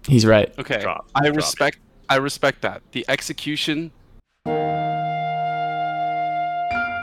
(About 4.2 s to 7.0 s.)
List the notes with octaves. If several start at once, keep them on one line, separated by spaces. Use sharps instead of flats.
D#3 A#4 F5
F6 D7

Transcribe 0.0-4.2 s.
He's right. Okay, Drop. I Drop. respect I respect that. The execution